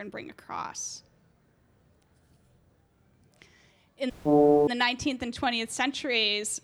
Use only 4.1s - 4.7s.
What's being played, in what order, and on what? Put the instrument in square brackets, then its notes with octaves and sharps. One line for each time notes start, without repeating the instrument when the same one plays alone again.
[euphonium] D3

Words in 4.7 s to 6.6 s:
the 19th and 20th centuries,